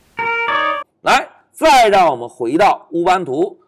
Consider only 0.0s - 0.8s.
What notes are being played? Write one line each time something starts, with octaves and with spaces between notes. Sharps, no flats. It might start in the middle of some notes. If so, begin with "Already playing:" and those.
A#4
D#4 C#5 D5